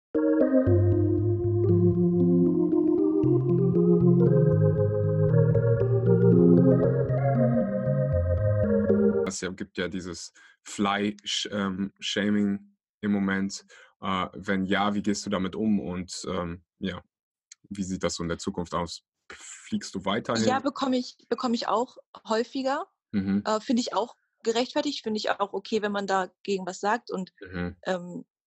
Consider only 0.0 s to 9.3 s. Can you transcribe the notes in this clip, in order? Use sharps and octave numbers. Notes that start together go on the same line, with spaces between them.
D#4 A#4 C#5
C4 C5 D#5
G2 F4
D#4
G#2
G#2
G4
F3 F4
F3
C4
D#4
D#4 F4
F4
D#4 G4
C3 F4
F4
F3
G4
F3 F4 G#4
C3 F4
A#4
D#3 G#4 C5
G#2
G#2
D#3
A#2 A#4 C#5
A#2 A#4 C#5
A#2 G4
F3 G4 A#4
G4
C4 F4 G#4
C3 G#4 C5
D#5
C3 A#4 C#5
C3 D#5
C#5 F5
A#3 C5 D#5
G3
C#3
F2
G#2 C5 D#5
G#3 A#4 C#5
G#3 G4 A#4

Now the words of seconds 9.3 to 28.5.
Es gibt ja dieses Fly-Shaming ähm, im Moment. Äh, wenn ja, wie gehst du damit um und ähm, ja, wie sieht das so in der Zukunft aus? Fliegst du weiterhin? Ja, bekomme ich, bekomme ich auch häufiger. Mhm. Äh, finde ich auch gerechtfertigt, finde ich auch okay, wenn man dagegen was sagt und mhm. ähm,